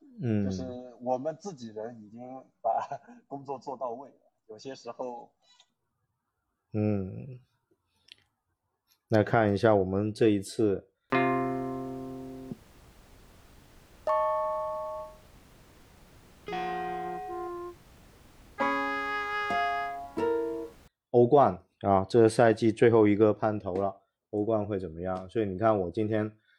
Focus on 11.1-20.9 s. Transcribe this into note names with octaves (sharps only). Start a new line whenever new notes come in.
C3 F4
D#5 A5 C#6
F3 G#4 F#5
F4
C#4 G#4 B5 C#6
F5
E4 A4 A#4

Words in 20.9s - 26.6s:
欧冠啊，这个赛季最后一个盼头了，欧冠会怎么样？所以你看，我今天